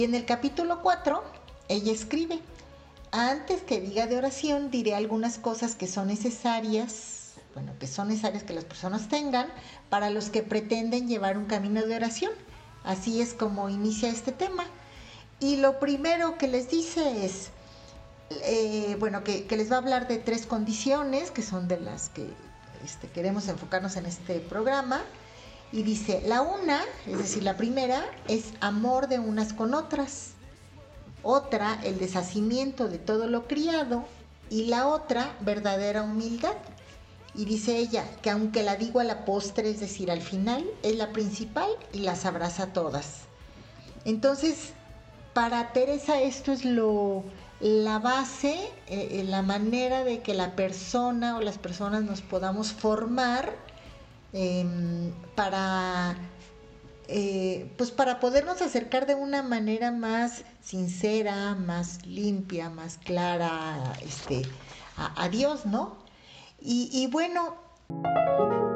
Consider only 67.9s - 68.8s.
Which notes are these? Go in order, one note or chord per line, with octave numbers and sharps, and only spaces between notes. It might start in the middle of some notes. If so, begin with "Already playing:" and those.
Already playing: C#3 E3
F5
E5
C#5
A#2 G3 G#4
A#4
G#4